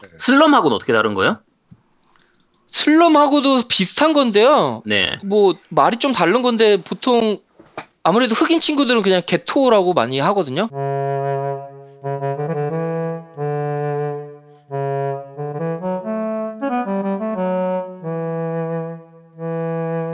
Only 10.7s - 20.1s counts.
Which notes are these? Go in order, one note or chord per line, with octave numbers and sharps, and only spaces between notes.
C#3
C#3
C#3
D3
E3
D3
E3
D3
C#3
D3
D3
E3
F#3
A3
C#4
B3
G3
G3
A3
F#3
E3
E3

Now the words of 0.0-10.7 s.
슬럼하고는 어떻게 다른 거예요? 슬럼하고도 비슷한 건데요. 네. 뭐 말이 좀 다른 건데 보통 아무래도 흑인 친구들은 그냥 개토라고 많이 하거든요.